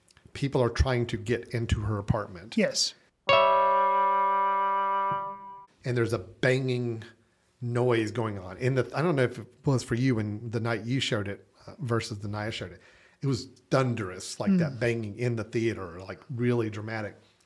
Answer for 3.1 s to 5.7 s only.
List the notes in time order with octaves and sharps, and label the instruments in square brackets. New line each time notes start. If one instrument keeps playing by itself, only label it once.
[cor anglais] G3 [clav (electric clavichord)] C#5 E5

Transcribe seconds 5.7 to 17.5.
and there's a banging noise going on. In the I don't know if it was for you when the night you showed it uh, versus the night I showed it. It was thunderous, like that banging in the theater, like really dramatic.